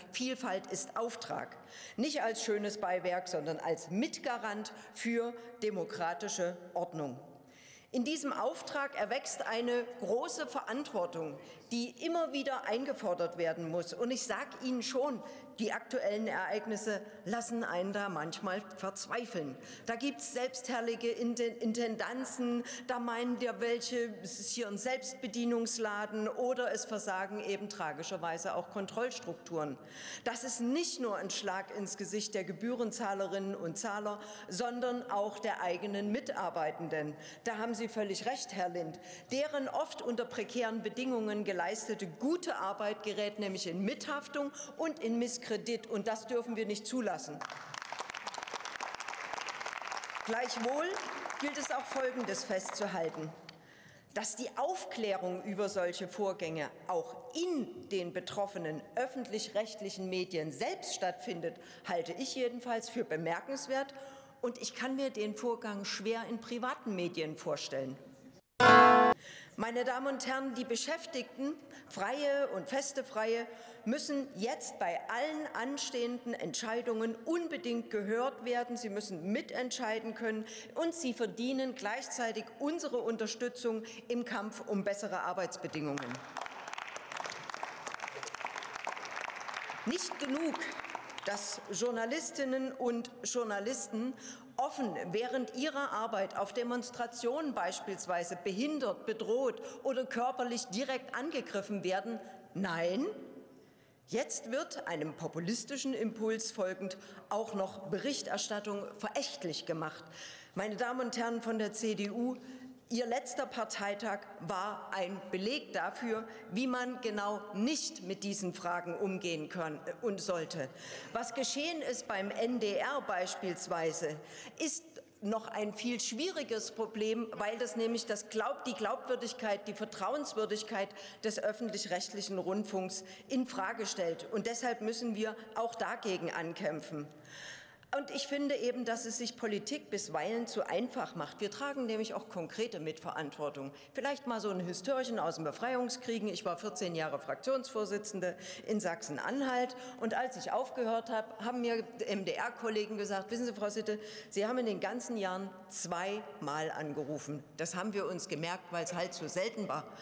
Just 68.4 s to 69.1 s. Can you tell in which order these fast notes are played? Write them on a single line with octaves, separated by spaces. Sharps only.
B3 F4 A3 E4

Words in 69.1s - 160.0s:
Meine Damen und Herren, die Beschäftigten, freie und feste Freie, müssen jetzt bei allen anstehenden Entscheidungen unbedingt gehört werden. Sie müssen mitentscheiden können, und sie verdienen gleichzeitig unsere Unterstützung im Kampf um bessere Arbeitsbedingungen. Nicht genug dass Journalistinnen und Journalisten offen während ihrer Arbeit auf Demonstrationen beispielsweise behindert, bedroht oder körperlich direkt angegriffen werden. Nein, Jetzt wird einem populistischen Impuls folgend auch noch Berichterstattung verächtlich gemacht. Meine Damen und Herren von der CDU, Ihr letzter Parteitag war ein Beleg dafür, wie man genau nicht mit diesen Fragen umgehen kann und sollte. Was geschehen ist beim NDR beispielsweise, ist noch ein viel schwieriges Problem, weil das nämlich das Glaub, die Glaubwürdigkeit, die Vertrauenswürdigkeit des öffentlich-rechtlichen Rundfunks in Frage stellt. Und deshalb müssen wir auch dagegen ankämpfen. Und ich finde eben, dass es sich Politik bisweilen zu einfach macht. Wir tragen nämlich auch konkrete Mitverantwortung. Vielleicht mal so ein Histörchen aus dem Befreiungskriegen. Ich war 14 Jahre Fraktionsvorsitzende in Sachsen-Anhalt. Und als ich aufgehört habe, haben mir MDR-Kollegen gesagt, wissen Sie, Frau Sitte, Sie haben in den ganzen Jahren zweimal angerufen. Das haben wir uns gemerkt, weil es halt so selten war.